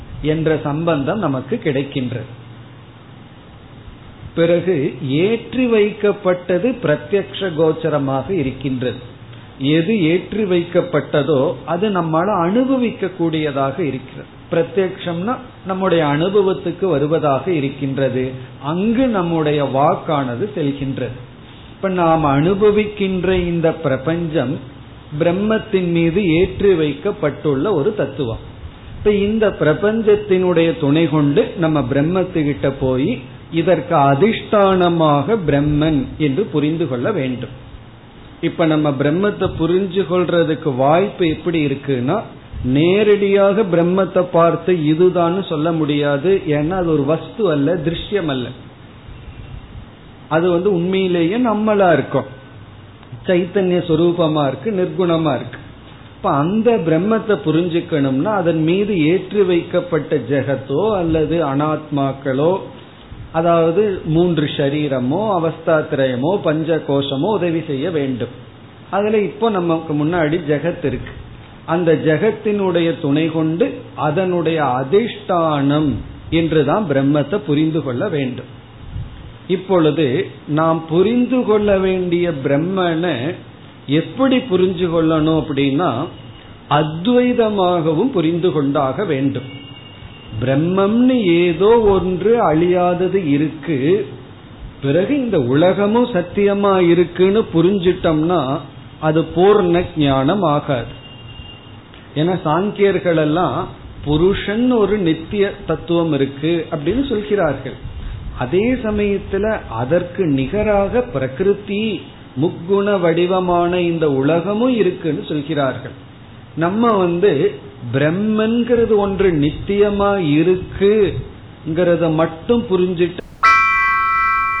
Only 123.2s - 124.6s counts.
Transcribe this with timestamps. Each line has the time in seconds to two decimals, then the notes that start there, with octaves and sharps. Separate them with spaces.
123.43 C#6 E6 G6 B6 D7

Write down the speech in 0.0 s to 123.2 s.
என்ற சம்பந்தம் நமக்கு கிடைக்கின்றது. பிறகு ஏற்றி வைக்கப்பட்டது பிரத்யக்ஷ கோச்சரமாக இருக்கின்றது. எது ஏற்றி வைக்கப்பட்டதோ அது நம்மால அனுபவிக்க கூடியதாக இருக்கிறது. பிரத்யக்ஷம்னா நம்முடைய அனுபவத்துக்கு வருவதாக இருக்கின்றது. அங்கு நம்முடைய வாக்கானது செல்கின்றது. இப்ப நாம் அனுபவிக்கின்ற இந்த பிரபஞ்சம் பிரம்மத்தின் மீது ஏற்றி வைக்கப்பட்டுள்ள ஒரு தத்துவம். இப்ப இந்த பிரபஞ்சத்தினுடைய துணை கொண்டு நம்ம பிரம்மத்துக்கிட்ட போய் இதற்கு அதிஷ்டானமாக பிரம்மன் என்று புரிந்து கொள்ள வேண்டும். இப்ப நம்ம பிரம்மத்தை புரிஞ்சு கொள்றதுக்கு வாய்ப்பு எப்படி இருக்குன்னா நேரடியாக பிரம்மத்தை பார்த்து இதுதான் சொல்ல முடியாது. ஏன்னா அது ஒரு வஸ்து அல்ல திருஷ்யம் அல்ல. அது வந்து உண்மையிலேயே நம்மளா இருக்கும். சைத்தன்ய சுரூபமா இருக்கு நிர்குணமா இருக்கு. இப்ப அந்த பிரம்மத்தை புரிஞ்சுக்கணும்னா அதன் மீது ஏற்றி வைக்கப்பட்ட ஜெகத்தோ அல்லது அனாத்மாக்களோ அதாவது மூன்று ஷரீரமோ அவஸ்தாத்திரயமோ பஞ்ச கோஷமோ உதவி செய்ய வேண்டும். அதுல இப்போ நமக்கு முன்னாடி ஜெகத் இருக்கு. அந்த ஜெகத்தினுடைய துணை கொண்டு அதனுடைய அதிஷ்டானம் என்றுதான் பிரம்மத்தை புரிந்து கொள்ள வேண்டும். இப்பொழுது நாம் புரிந்து கொள்ள வேண்டிய பிரம்மனை எப்படி புரிஞ்சு கொள்ளணும் அப்படின்னா அத்வைதமாகவும் புரிந்து கொண்டாக வேண்டும். பிரம்மம்னு ஏதோ ஒன்று அழியாதது இருக்கு. பிறகு இந்த உலகமும் சத்தியமா இருக்குன்னு புரிஞ்சிட்டோம்னா அது பூர்ண ஞானம் ஆகாது. ஏன்னா சாங்கியர்கள் எல்லாம் புருஷன் ஒரு நித்திய தத்துவம் இருக்கு அப்படின்னு சொல்கிறார்கள். அதே சமயத்துல அதற்கு நிகராக பிரகிருதி முக்குண வடிவமான இந்த உலகமும் இருக்குன்னு சொல்கிறார்கள். நம்ம வந்து பிரம்மன்கிறது ஒன்று நித்தியமா இருக்குங்கிறத மட்டும் புரிஞ்சுட்டா